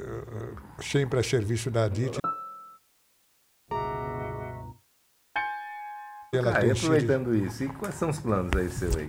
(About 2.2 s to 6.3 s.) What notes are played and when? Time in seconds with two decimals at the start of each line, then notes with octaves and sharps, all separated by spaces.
2.24 E6
3.71 G1 C#2 B2 F#4 G#4 D#5 E5 A#5
5.36 G#5 C6 G6 A6 C#7 G7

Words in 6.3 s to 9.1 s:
e ela tem aproveitando sido... isso, e quais são os planos aí seu aí?